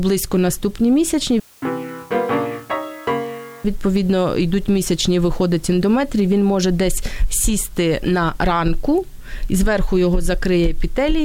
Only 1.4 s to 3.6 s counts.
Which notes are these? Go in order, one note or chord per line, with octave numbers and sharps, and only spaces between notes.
C3 E3
G3 A#3 B3 F4
A#2 C#3 A#3 D4
D#4 C#5 E5 A#5
C#3 A#3 B5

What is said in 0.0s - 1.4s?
близько наступні місячні,